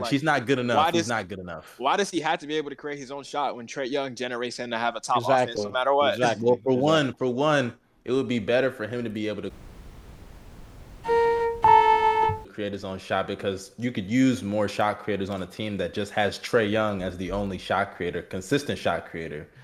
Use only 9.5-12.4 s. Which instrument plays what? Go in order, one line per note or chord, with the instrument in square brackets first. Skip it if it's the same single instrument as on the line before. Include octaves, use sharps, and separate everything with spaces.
[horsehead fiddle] A#4
[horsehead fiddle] A4 [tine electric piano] A5 A#5